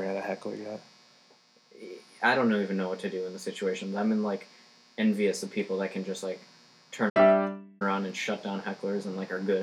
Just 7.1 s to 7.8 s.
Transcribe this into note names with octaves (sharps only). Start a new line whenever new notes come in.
G3 D4 G4 E5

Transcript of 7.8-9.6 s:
around and shut down hecklers and like are good